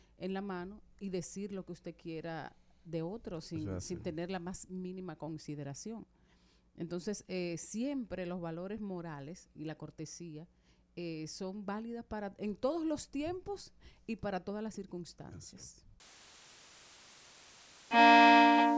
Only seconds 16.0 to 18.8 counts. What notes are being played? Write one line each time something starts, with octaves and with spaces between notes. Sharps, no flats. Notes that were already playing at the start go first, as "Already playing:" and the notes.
A#3 D4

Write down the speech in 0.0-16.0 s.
en la mano y decir lo que usted quiera de otro sin, sin tener la más mínima consideración. Entonces, eh, siempre los valores morales y la cortesía eh, son válidas para en todos los tiempos y para todas las circunstancias.